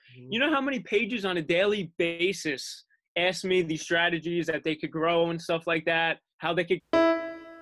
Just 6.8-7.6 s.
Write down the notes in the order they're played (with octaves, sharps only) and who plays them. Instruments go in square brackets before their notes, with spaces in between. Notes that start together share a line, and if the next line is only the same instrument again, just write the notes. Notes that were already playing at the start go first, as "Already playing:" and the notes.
[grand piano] E4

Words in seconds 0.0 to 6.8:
Mhm. You know how many pages on a daily basis ask me these strategies that they could grow and stuff like that, how they could